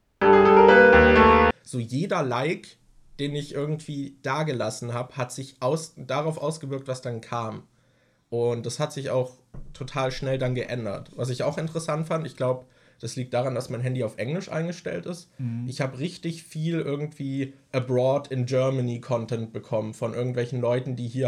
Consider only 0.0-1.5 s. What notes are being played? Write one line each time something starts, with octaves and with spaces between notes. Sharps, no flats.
G2 A4
G#4
G2 A4
A#4
A#3 B4
D#2
A3